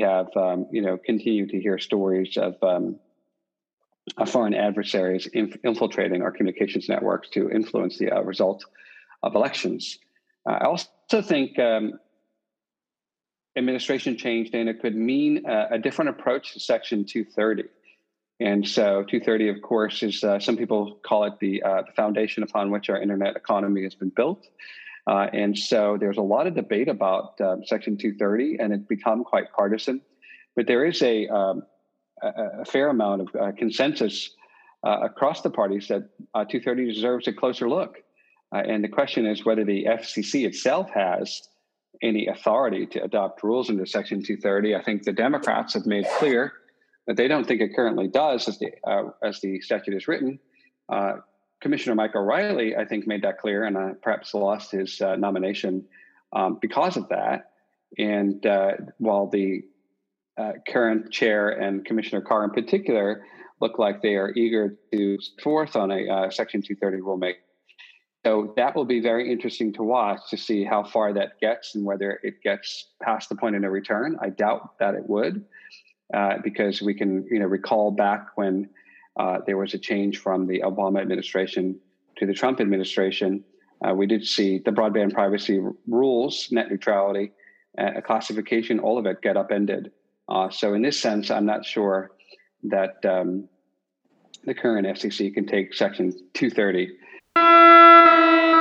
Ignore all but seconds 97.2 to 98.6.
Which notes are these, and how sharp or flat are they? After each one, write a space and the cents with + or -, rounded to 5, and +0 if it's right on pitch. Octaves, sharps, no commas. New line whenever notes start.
E4 +35
E4 -15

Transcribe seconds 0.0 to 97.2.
have um, you know continue to hear stories of, um, of foreign adversaries inf- infiltrating our communications networks to influence the uh, result of elections. Uh, I also think um, administration change, Dana, could mean a, a different approach to Section 230. And so 230, of course, is uh, some people call it the, uh, the foundation upon which our internet economy has been built. Uh, and so there's a lot of debate about um, Section 230, and it's become quite partisan. But there is a, um, a, fair amount of uh, consensus uh, across the parties that uh, 230 deserves a closer look. and the question is whether the FCC itself has any authority to adopt rules under Section 230. I think the Democrats have made clear that they don't think it currently does as the uh, as the statute is written. Uh, Commissioner Mike O'Rielly, I think, made that clear, and uh, perhaps lost his uh, nomination um, because of that. And uh, while the uh, current chair and Commissioner Carr, in particular, look like they are eager to forth on a Section 230 rulemaking. So that will be very interesting to watch to see how far that gets and whether it gets past the point of no return. I doubt that it would uh, because we can you know recall back when uh, there was a change from the Obama administration to the Trump administration. Uh, we did see the broadband privacy rules, net neutrality, uh, classification, all of it get upended. Uh, so in this sense, I'm not sure that um, the current FCC can take Section 230